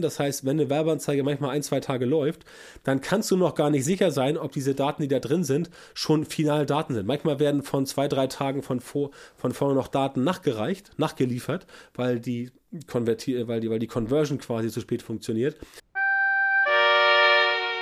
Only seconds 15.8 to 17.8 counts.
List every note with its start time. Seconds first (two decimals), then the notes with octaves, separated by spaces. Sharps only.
15.96 G5
16.66 F#4 A#4 D5